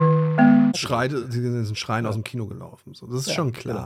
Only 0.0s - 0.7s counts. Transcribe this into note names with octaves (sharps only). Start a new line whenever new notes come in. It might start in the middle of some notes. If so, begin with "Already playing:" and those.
Already playing: D#3
G#3 B3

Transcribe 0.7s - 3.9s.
Schreide, diesen Schrein ja. aus dem Kino gelaufen. So, das ist ja, schon klar.